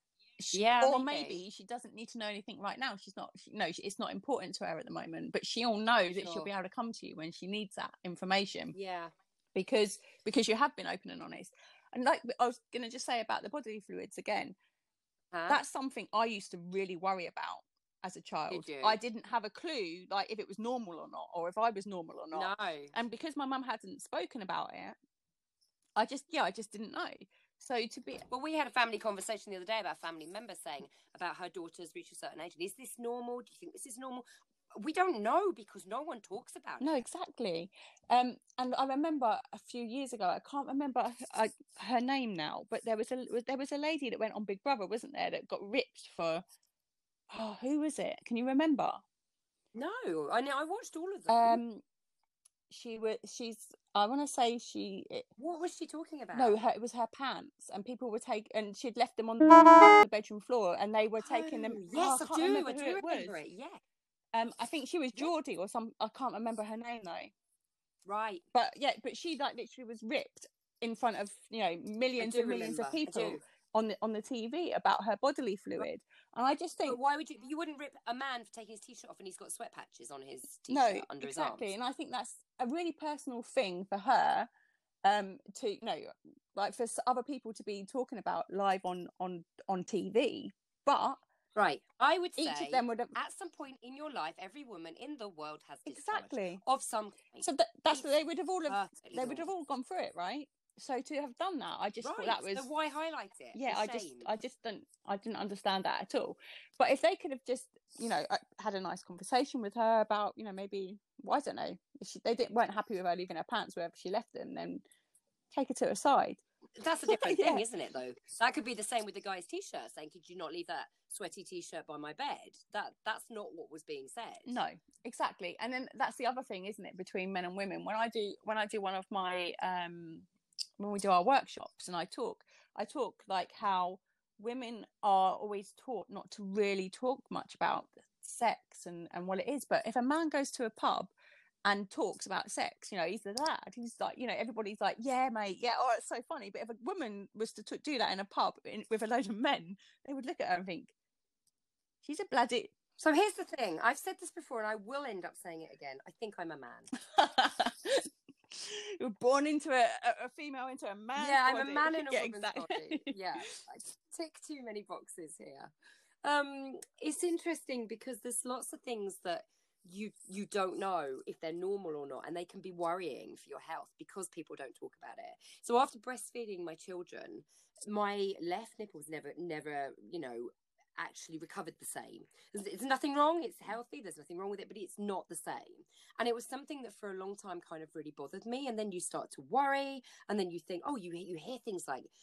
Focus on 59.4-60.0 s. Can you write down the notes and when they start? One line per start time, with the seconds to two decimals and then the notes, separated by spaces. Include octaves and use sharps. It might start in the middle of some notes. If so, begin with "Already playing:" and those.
Already playing: D#4
59.50 E4
59.65 E4
59.81 G#4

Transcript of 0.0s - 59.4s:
she, Yeah, or maybe. maybe. she doesn't need to know anything right now she's not she, no it's not important to her at the moment but she'll know that she'll be able to come to you when she needs that information Yeah. because because you have been open and honest and like i was going to just say about the bodily fluids again Huh? that's something i used to really worry about as a child you? i didn't have a clue like if it was normal or not or if i was normal or not no. and because my mum hadn't spoken about it i just yeah i just didn't know so to be Well, we had a family conversation the other day about a family member saying about her daughter's reached a certain age. And is this normal? Do you think this is normal? We don't know because no one talks about no it. No, exactly um and i remember a few years ago i can't remember uh, her name now but there was a there was a lady that went on big brother wasn't there that got ripped for oh who was it can you remember No, I know. I watched all of them. um she was she's i want to say she it, what was she talking about? no her, it was her pants and people were take and she'd left them on